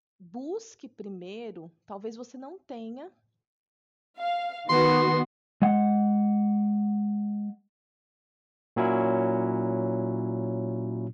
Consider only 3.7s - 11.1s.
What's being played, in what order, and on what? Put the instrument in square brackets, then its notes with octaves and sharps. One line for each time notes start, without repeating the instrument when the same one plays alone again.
[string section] F5
[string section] D#3 B3 F#4 [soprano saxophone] C6
[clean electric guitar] G#3 F#5
[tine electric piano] A#2 F#3 C#4 E4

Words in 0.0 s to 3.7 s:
busque primeiro, talvez você não tenha